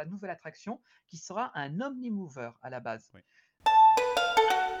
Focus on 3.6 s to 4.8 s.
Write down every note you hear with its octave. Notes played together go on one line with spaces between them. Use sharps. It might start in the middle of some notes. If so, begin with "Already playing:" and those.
A5
B4
F5
A4
F#4